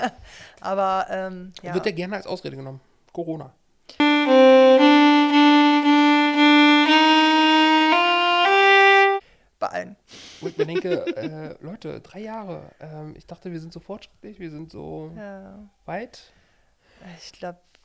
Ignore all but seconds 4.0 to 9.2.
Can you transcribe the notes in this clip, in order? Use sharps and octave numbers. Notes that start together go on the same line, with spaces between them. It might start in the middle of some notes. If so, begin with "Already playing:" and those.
Already playing: D4
C4
D4
D4
D4
D4
D#4
F4
G4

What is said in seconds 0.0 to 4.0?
aber ähm, ja, Wird ja gerne als Ausrede genommen. Corona.